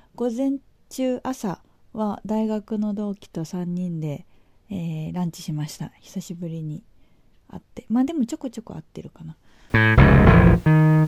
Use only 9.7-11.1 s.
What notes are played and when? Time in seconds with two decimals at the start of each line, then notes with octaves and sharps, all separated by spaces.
9.74 A2
9.97 F1 C#2 G#2
10.26 F1 A#1 E3 F3
10.66 D#3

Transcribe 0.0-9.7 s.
午前中朝 は大学の同期と3人で、えーランチしました。久しぶりに会って。まあでもちょこちょこ会ってるかな。